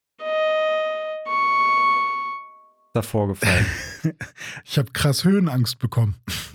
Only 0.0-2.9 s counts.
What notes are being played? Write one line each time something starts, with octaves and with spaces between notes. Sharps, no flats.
D#5
C#6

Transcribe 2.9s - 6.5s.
da vorgefallen? ich habe krass Höhenangst bekommen.